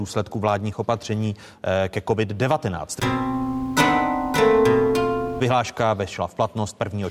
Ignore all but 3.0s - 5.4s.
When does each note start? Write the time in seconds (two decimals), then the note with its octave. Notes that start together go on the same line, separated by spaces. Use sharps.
3.01 B2 C4
3.77 B3 C4 D4 D#4 B4 E5
4.34 A3 A#3 C4 B4
4.65 B2
4.95 F4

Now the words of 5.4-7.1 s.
Vyhláška vešla v platnost 1.